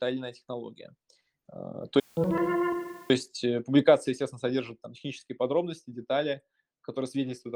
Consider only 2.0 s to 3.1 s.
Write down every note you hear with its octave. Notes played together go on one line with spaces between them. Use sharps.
E3
F#3
E4
F4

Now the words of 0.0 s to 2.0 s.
та или иная технология. То